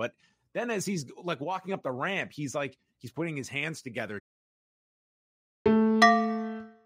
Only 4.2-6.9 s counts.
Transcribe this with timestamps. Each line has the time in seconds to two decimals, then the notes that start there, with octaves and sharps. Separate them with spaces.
5.66 A3
6.02 F5 D6 A#6